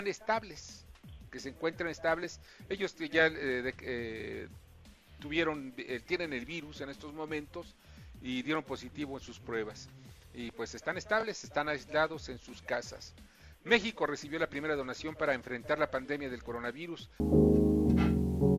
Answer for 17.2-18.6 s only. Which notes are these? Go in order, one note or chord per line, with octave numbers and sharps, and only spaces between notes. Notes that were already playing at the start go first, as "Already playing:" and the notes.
Already playing: D#2 D#3 G#3 C4
D#2 D#3 G#3 C4 F#4
D#2 C#3 F#3
C#3 F#3